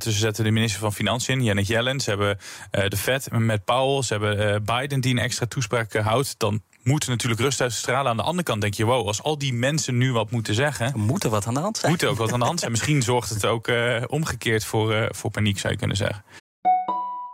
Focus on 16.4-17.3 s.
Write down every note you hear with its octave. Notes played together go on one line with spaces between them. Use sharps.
F#5
B5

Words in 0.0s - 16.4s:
Dus ze zetten de minister van Financiën, Janet Yellen. Ze hebben de Fed met Powell. Ze hebben Biden die een extra toespraak houdt. Dan moeten natuurlijk rust uit stralen. Aan de andere kant denk je, wow, als al die mensen nu wat moeten zeggen. Moet er wat aan de hand zijn? Moet er ook wat aan de hand zijn. Misschien zorgt het ook uh, omgekeerd voor, uh, voor paniek, zou je kunnen zeggen.